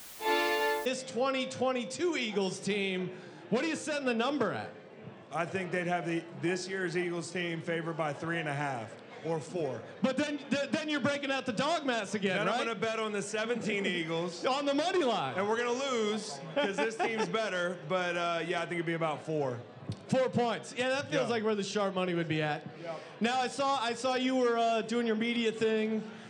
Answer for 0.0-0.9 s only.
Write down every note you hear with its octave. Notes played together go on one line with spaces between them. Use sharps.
D4 F4 A4 A5